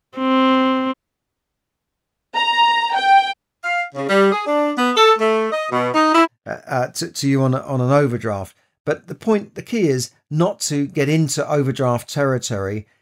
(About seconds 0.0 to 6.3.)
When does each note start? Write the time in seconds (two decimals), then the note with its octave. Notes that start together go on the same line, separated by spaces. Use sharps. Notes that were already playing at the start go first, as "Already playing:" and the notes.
0.17 C4
2.36 A#5
2.95 G5
3.63 F5
3.95 C#3
4.09 G3
4.32 G#4
4.46 D4
4.77 B3
4.96 A4
5.19 A3
5.51 D#5
5.70 B2
5.93 D#4
6.13 E4